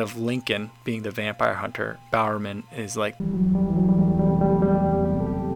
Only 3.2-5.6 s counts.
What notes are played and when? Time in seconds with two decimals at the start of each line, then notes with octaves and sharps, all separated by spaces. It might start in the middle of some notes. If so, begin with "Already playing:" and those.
Already playing: E3 G3
3.33 F#3
3.40 E2
3.55 G3
3.69 E3
3.76 F#3
3.89 G3
3.98 E2 A3
4.19 G3
4.26 C3
4.41 G3
4.55 E2
4.62 G3
4.84 E2
5.05 G4
5.12 C3
5.20 A4
5.27 G4